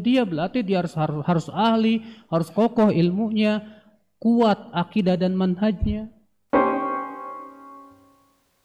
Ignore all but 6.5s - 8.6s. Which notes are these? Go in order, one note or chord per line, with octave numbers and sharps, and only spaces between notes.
C#4 D#4 G4 C5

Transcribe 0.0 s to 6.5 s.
dia berarti dia harus harus, harus ahli, harus kokoh ilmunya, kuat akidah dan manhajnya.